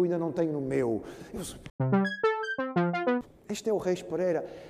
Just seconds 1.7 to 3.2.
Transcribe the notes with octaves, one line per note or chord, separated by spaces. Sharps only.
C3
G3
G#6
A4
G6
C4
F3
F4
B3